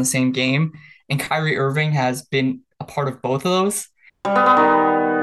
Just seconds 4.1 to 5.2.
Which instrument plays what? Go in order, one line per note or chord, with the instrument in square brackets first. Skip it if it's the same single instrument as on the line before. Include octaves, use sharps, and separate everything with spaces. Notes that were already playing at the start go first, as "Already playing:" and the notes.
[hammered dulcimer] G3
B3
B3
D#3